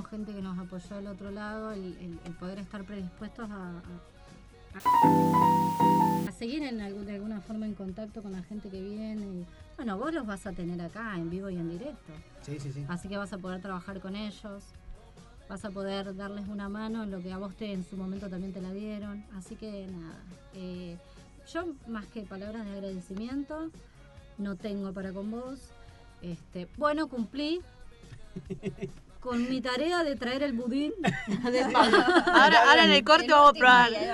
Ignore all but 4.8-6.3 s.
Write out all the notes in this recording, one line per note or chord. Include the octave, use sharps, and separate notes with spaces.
B5
A#5
G2 E3 G3 B3 A5
B5
A#5
G2 E3 G3 B3 A#5
A5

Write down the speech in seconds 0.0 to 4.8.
gente que nos apoyó del otro lado, el, el- el poder estar predispuestos a, a-